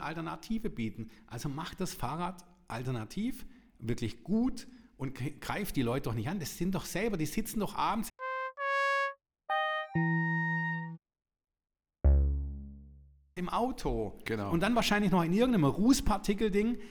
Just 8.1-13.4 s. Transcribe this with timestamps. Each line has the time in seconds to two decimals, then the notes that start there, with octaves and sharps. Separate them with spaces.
8.21 C5
8.59 C#5
9.50 D#5 G5
9.95 E3 A#5
12.05 C#2